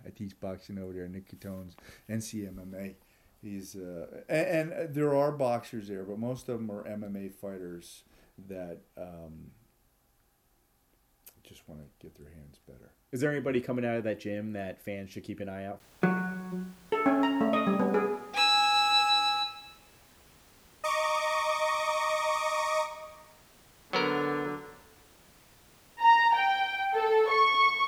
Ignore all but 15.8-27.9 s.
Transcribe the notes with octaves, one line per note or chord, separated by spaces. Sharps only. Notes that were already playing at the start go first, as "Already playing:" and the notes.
F#3
A4
C#4
A#5
A3
D#5
G3
B3
G#4
G#5 E6
D#5 A#5 C#6 D6
D3 F#3 B3 A#4
A#5
G5
A4
C#6